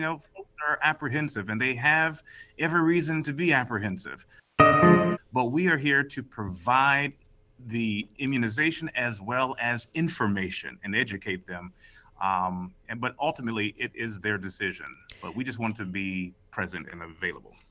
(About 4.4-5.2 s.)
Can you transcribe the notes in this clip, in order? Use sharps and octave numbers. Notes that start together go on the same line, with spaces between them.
D3 D#5
F3 G#3